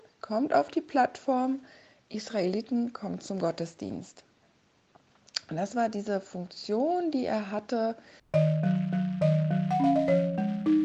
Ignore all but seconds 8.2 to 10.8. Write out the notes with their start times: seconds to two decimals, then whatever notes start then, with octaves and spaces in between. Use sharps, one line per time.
8.34 D#3 D#5
8.63 F#3
8.93 F#3
9.22 D#3 D#5
9.51 F#3
9.71 F#5
9.80 C#4 F5
9.96 D#5
10.08 F3 C#5
10.38 G#3
10.66 D#4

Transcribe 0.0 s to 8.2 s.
kommt auf die Plattform. Israeliten, kommt zum Gottesdienst. Und das war diese Funktion, die er hatte,